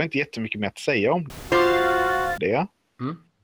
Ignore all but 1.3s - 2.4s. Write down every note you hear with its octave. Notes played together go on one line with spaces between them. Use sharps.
F4 F#4 C5 F5 A6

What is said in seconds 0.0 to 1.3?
har inte jättemycket mer att säga om